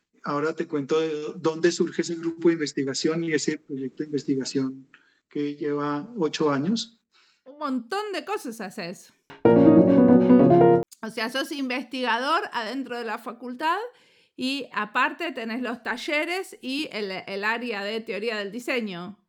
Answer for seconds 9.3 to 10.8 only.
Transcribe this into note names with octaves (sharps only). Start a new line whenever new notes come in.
A#2 F3 A#4
C#4
D#4
A#2 F#3 D#4
C#4
B3
A#2 F#3 B3
B3
C#3 F3 C#4
F4
A#4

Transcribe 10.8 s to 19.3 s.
O sea, sos investigador adentro de la facultad y aparte tenés los talleres y el, área de teoría del diseño.